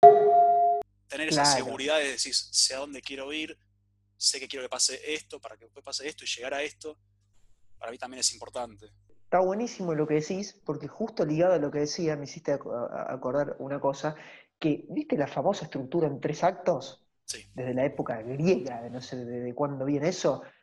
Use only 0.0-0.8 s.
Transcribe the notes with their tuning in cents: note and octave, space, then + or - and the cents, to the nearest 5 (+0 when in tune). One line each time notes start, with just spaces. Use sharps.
G#4 +0 F5 +0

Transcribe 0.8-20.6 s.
tener esa seguridad de decir, sé a dónde quiero ir, sé que quiero que pase esto, para que después pase esto y llegar a esto, para mí también es importante. Está buenísimo lo que decís, porque justo ligado a lo que decía, me hiciste acordar una cosa, que, ¿viste la famosa estructura en tres actos? Sí. Desde la época griega, no sé de, cuándo viene eso,